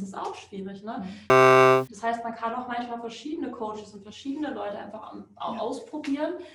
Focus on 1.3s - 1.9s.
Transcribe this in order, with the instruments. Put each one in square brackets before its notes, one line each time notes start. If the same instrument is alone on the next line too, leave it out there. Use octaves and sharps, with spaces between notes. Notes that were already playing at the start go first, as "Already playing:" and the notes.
Already playing: [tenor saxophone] C3